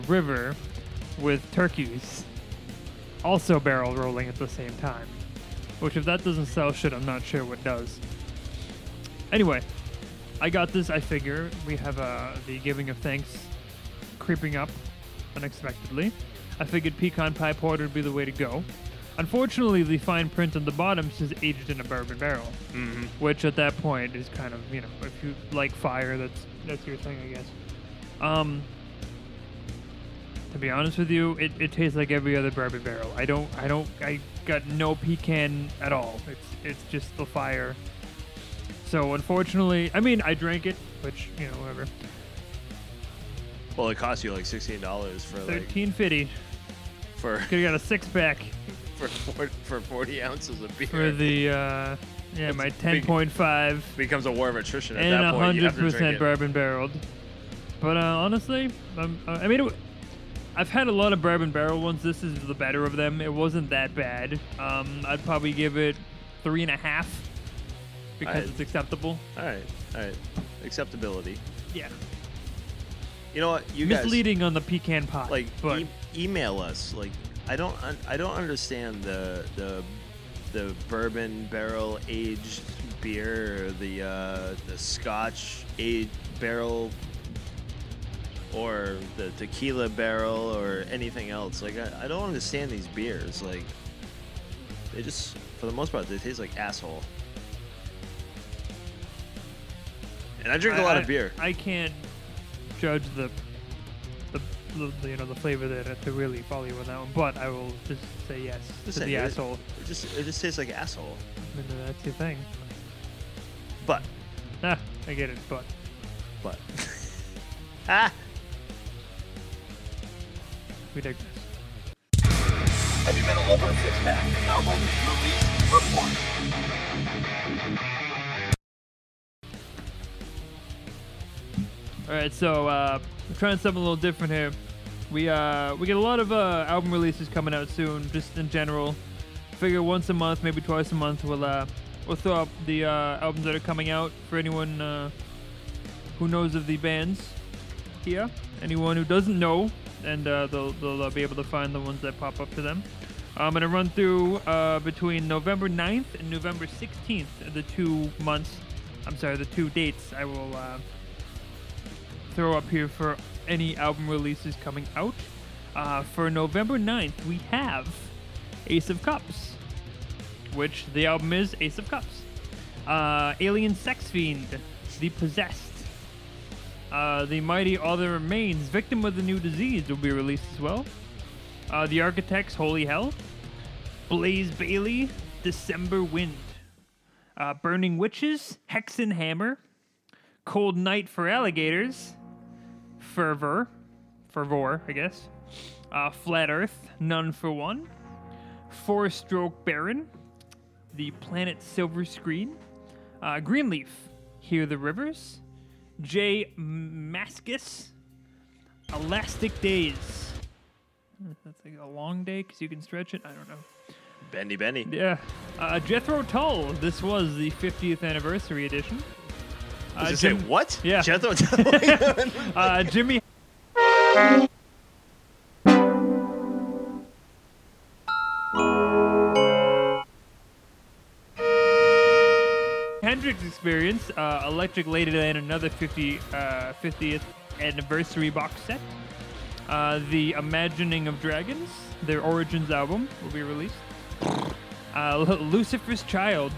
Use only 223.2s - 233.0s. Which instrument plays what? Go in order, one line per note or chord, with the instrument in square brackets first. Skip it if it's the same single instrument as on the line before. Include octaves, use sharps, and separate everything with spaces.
[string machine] G4 C5 D#5 [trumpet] A#4
[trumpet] G#3 [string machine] C4 C#4
[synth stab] G3 B3 C4 D4 B4
[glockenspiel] A5 E6 F6
[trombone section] E2 [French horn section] G#3 [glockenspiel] B5 C#6 D#7
[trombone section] C#3 C5 [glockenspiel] G#5 C#7 F#7
[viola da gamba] A#4 D#5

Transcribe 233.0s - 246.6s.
Hendrix Experience, uh, Electric Ladyland, another 50, uh, 50th anniversary box set. Uh, the Imagining of Dragons, their Origins album, will be released. Uh, Lu- Lucifer's Child,